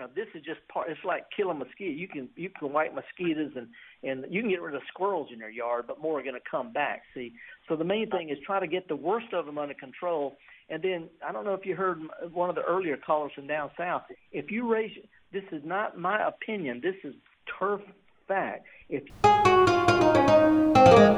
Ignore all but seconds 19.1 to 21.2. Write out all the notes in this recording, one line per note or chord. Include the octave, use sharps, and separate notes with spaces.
G#4
F#4
F4
F4
D#4
C#4
D#4
C4
F3
A#3
G#3